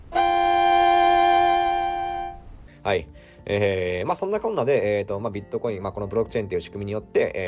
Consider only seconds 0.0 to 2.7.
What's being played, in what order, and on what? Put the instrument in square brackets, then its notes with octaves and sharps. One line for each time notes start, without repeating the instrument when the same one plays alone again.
[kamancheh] F4 G5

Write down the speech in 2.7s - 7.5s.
はい。えー、まあそんなこんなで、えっ、ー、と、まあビットコイン、まあこのブロックチェーンっていう仕組みによって、